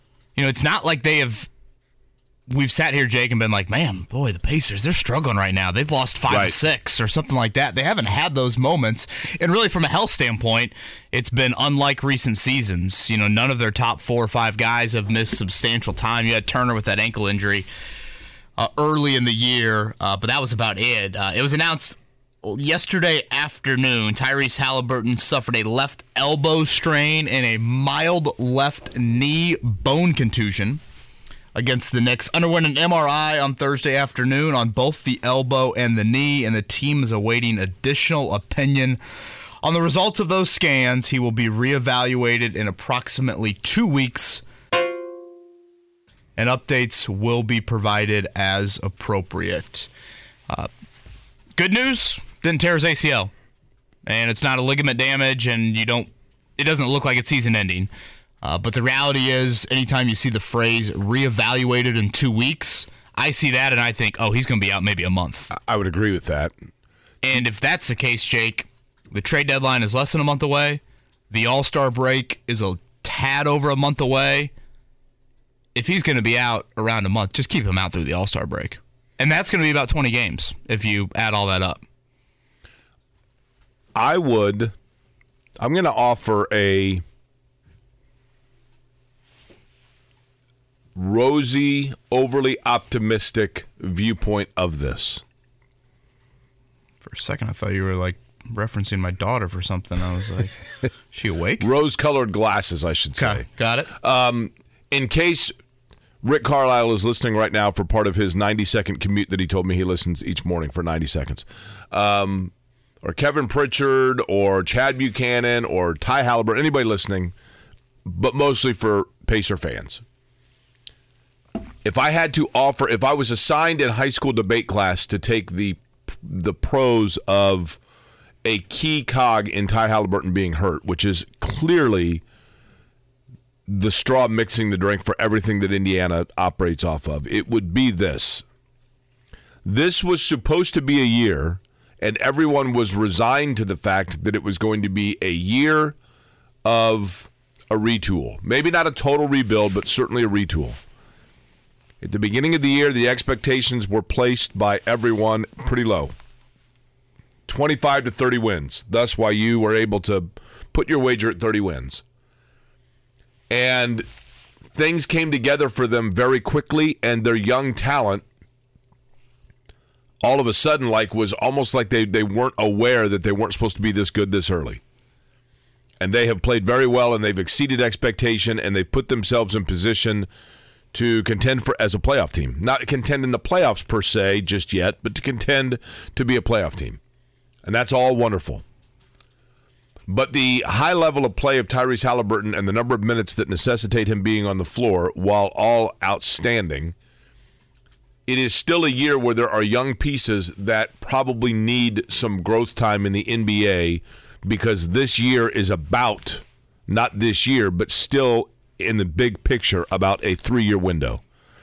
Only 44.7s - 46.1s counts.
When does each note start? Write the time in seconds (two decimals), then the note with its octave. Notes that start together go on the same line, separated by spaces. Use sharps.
44.73 F4 F#4 C5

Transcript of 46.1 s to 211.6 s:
and updates will be provided as appropriate. Uh, good news didn't tear his ACL, and it's not a ligament damage, and you don't. It doesn't look like it's season ending. Uh, but the reality is, anytime you see the phrase reevaluated in two weeks, I see that and I think, oh, he's going to be out maybe a month. I would agree with that. And if that's the case, Jake, the trade deadline is less than a month away. The All Star break is a tad over a month away. If he's going to be out around a month, just keep him out through the All Star break. And that's going to be about 20 games if you add all that up. I would. I'm going to offer a rosy, overly optimistic viewpoint of this. For a second, I thought you were like referencing my daughter for something. I was like, she awake? Rose colored glasses, I should say. Got it. Um, in case Rick Carlisle is listening right now for part of his 90 second commute that he told me he listens each morning for 90 seconds, um, or Kevin Pritchard, or Chad Buchanan, or Ty Haliburton, anybody listening, but mostly for Pacer fans. If I had to offer, if I was assigned in high school debate class to take the the pros of a key cog in Ty Haliburton being hurt, which is clearly the straw mixing the drink for everything that Indiana operates off of. It would be this. This was supposed to be a year, and everyone was resigned to the fact that it was going to be a year of a retool. Maybe not a total rebuild, but certainly a retool. At the beginning of the year, the expectations were placed by everyone pretty low. 25 to 30 wins. Thus, why you were able to put your wager at 30 wins. And things came together for them very quickly, and their young talent all of a sudden like was almost like they, they weren't aware that they weren't supposed to be this good this early. And they have played very well and they've exceeded expectation and they've put themselves in position to contend for as a playoff team. Not contend in the playoffs per se just yet, but to contend to be a playoff team. And that's all wonderful. But the high level of play of Tyrese Haliburton and the number of minutes that necessitate him being on the floor, while all outstanding, it is still a year where there are young pieces that probably need some growth time in the NBA because this year is about, not this year, but still in the big picture, about a three year window.